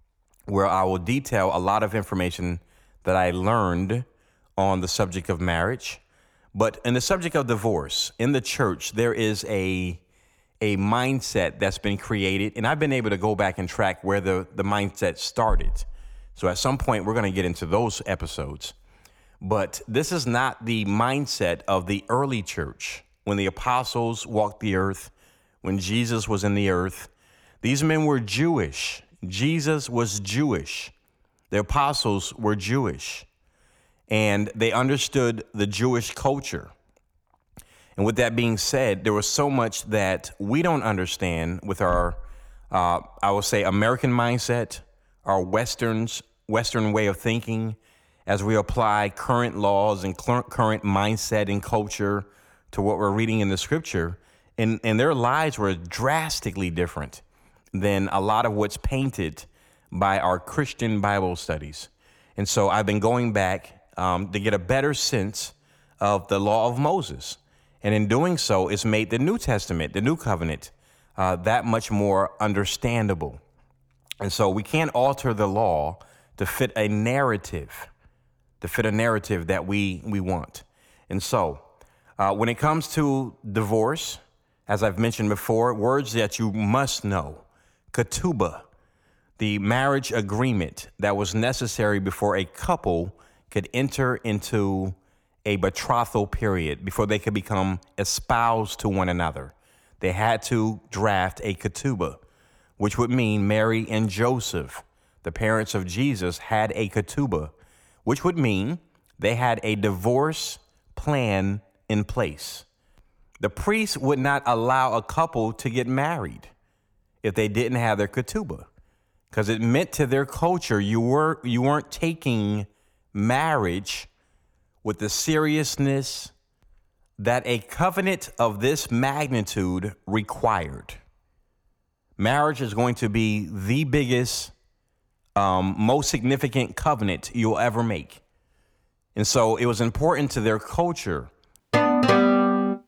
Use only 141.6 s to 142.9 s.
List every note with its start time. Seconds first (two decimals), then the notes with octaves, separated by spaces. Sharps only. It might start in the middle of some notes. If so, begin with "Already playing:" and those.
141.74 B3 D4
142.03 C4
142.08 G3 B3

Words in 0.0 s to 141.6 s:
where I will detail a lot of information that I learned on the subject of marriage. But in the subject of divorce, in the church, there is a a mindset that's been created. And I've been able to go back and track where the, the mindset started. So at some point, we're going to get into those episodes. But this is not the mindset of the early church when the apostles walked the earth, when Jesus was in the earth. These men were Jewish. Jesus was Jewish. The apostles were Jewish. And they understood the Jewish culture. And with that being said, there was so much that we don't understand with our, uh, I will say, American mindset, our Westerns, Western way of thinking, as we apply current laws and current current mindset and culture to what we're reading in the scripture. And, and their lives were drastically different than a lot of what's painted by our Christian Bible studies. And so I've been going back um, to get a better sense of the law of Moses and in doing so, it's made the New Testament, the New Covenant, uh, that much more understandable. And so we can't alter the law to fit a narrative, to fit a narrative that we, we want. And so uh, when it comes to divorce, as I've mentioned before, words that you must know ketubah, the marriage agreement that was necessary before a couple could enter into a betrothal period, before they could become espoused to one another. They had to draft a ketubah, which would mean Mary and Joseph, the parents of Jesus, had a ketubah, which would mean they had a divorce plan in place. The priest would not allow a couple to get married if they didn't have their ketubah because it meant to their culture you were you weren't taking marriage with the seriousness that a covenant of this magnitude required. Marriage is going to be the biggest, um, most significant covenant you'll ever make. And so it was important to their culture